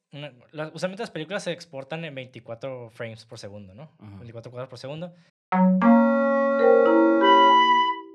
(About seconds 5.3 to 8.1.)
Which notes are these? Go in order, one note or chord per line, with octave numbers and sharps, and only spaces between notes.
F#3
A#3 C#4 A#5
A#4 C5 G5
E4 A#5
G4 B5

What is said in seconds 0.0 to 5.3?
una- usualmente las películas se exportan en 24 frames por segundo, ¿no? Ujú. 24 cuadros por segundo.